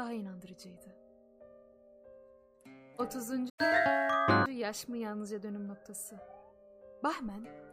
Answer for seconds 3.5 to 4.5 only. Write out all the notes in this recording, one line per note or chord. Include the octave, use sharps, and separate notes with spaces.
D#4 E5 G6 G#6
F5 A6 A#6
C#4
D6 D#6
G#2 F#3 G#3 C4 F4 C6 F#6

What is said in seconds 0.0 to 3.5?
daha inandırıcıydı. 30.